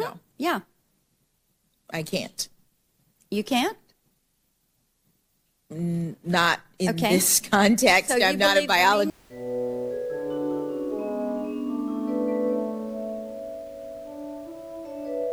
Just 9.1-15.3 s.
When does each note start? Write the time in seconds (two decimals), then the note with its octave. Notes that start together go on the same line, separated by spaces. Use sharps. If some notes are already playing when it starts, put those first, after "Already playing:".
9.30 B2 B4 D5
9.50 B4 D5
9.70 A4 C#5
9.90 G#4 B4
10.09 D3 E4 G#4
10.24 G#4
10.30 D4 F#4
10.50 E4
10.69 C#4
10.89 G#3 C#4
10.99 B3
11.17 B3
11.28 D4
11.36 C#4
11.44 B3
11.53 C#4
11.68 A3 D4
11.88 E4
12.07 B4 D5
12.28 B4 D5
12.47 C#5 E5
12.87 C#5 E5
14.05 D4
14.46 E4
14.84 D4 C#5 E5
15.05 B4 D5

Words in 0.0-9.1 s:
No. Yeah. I can't. You can't? N- not in okay. this context. So I'm not a biologist.